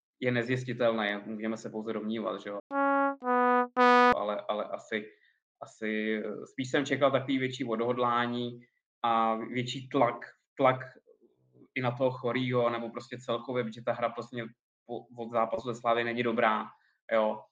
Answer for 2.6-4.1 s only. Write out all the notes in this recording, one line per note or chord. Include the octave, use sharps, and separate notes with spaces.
C#4
B3
B3